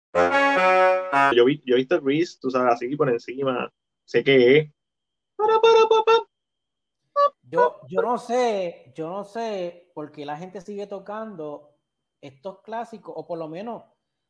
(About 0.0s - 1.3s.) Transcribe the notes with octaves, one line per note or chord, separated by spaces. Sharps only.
F2
C#4
F#3
C#3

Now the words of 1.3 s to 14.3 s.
Yo, vi, yo he visto Grease, tú sabes, así por encima. Sé qué es. Yo, yo no sé, yo no sé por qué la gente sigue tocando estos clásicos, o por lo menos